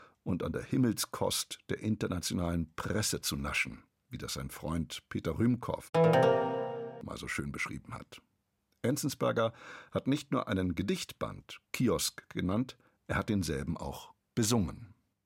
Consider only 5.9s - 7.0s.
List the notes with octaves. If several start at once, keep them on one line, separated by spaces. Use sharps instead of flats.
E3
A#2
C3
A#3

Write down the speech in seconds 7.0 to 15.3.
mal so schön beschrieben hat. Enzensberger hat nicht nur einen Gedichtband Kiosk genannt, er hat denselben auch besungen.